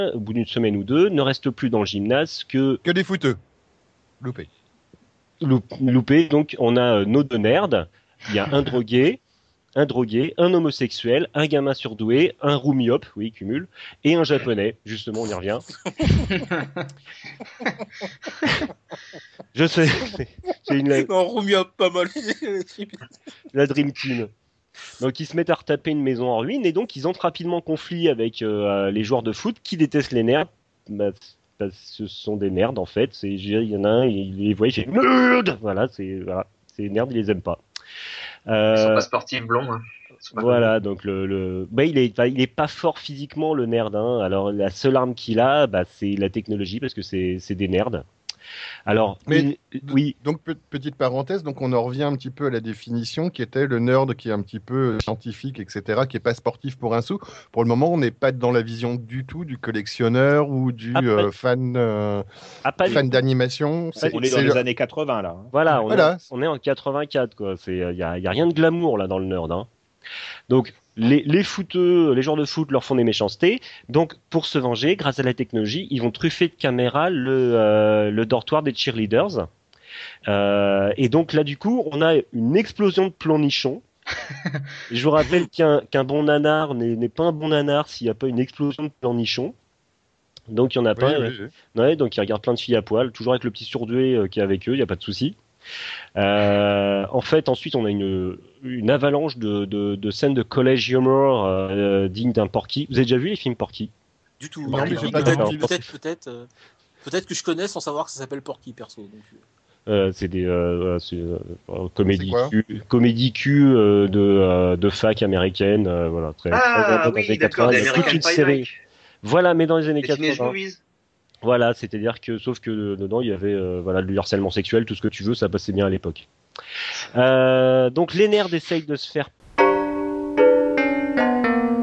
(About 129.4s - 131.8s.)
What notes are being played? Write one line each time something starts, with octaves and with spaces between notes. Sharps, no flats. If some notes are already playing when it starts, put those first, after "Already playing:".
D4 G4 C5 F5 A#5 C#6
D4 E4 G#4 B4
C#4
B3 C5 D#5 F#5 A5 C6
A#3